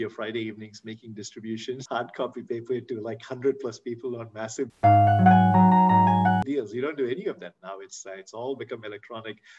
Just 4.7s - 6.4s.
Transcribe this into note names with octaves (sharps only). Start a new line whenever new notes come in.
G#2 F5
F#5
F#3
F#5
G#5
F#3 A#5
A#5
G#2 A#5
G#5
F#5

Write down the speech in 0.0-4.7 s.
your Friday evenings making distributions, hard copy paper to like 100 plus people on massive